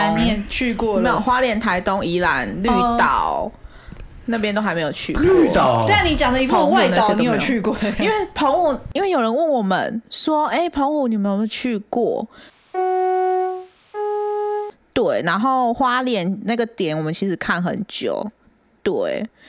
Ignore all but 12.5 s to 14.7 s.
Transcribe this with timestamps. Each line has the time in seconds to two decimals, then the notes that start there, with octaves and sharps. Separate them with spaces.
12.74 F#4
13.94 G#4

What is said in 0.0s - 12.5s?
你也去过了，没有花莲台东宜兰绿岛、哦、那边都还没有去过。绿岛，但你讲的一部外岛你有去过？因为澎湖，因为有人问我们说，哎、欸，澎湖你们有没有去过？